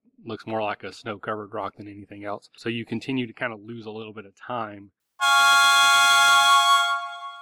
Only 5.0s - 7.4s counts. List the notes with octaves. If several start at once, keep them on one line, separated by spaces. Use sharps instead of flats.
F5 G#5 C#6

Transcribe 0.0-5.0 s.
looks more like a snow covered rock than anything else. So you continue to kind of lose a little bit of time.